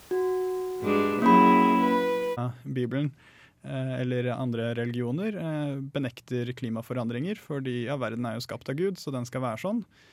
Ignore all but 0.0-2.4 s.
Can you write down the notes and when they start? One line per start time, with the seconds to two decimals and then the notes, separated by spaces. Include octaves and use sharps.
0.11 F#4
0.81 G2 G#3 D4
1.22 F#3 A#3 C#4 E4 G#4 B5
1.78 B4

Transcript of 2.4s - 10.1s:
Bibelen eller andre religioner eh, benekter klimaforandringer, fordi ja, verden er jo skapt av Gud, så den skal være sånn.